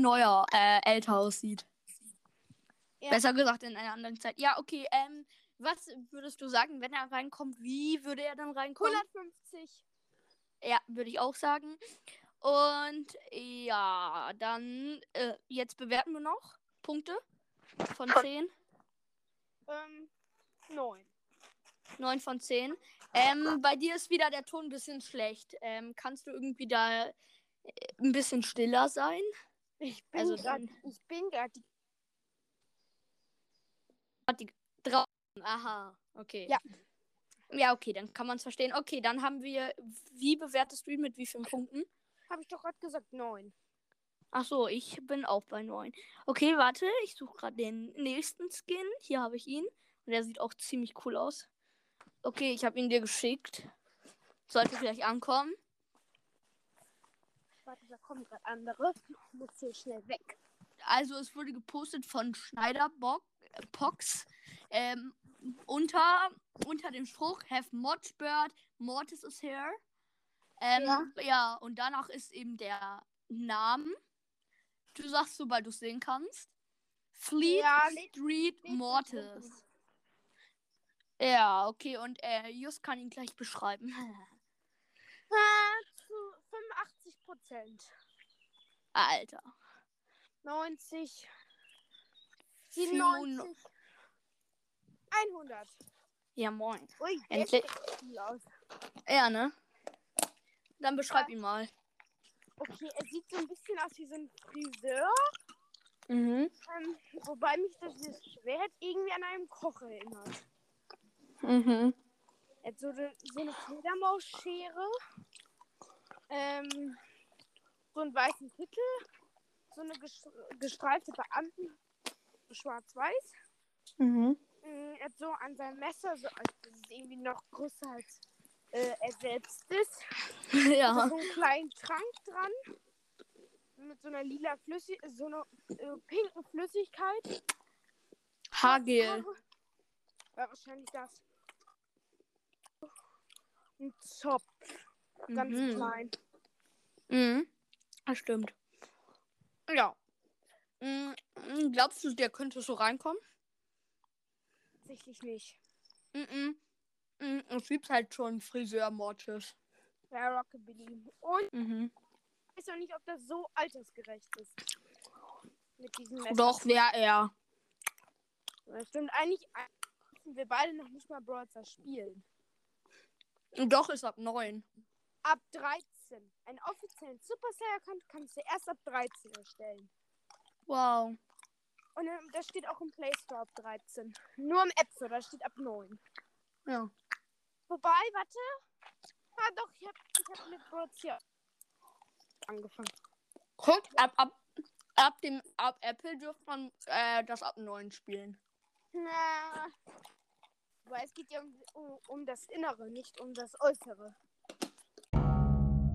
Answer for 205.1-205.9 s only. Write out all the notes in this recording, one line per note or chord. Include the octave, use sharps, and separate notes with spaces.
G1 C#2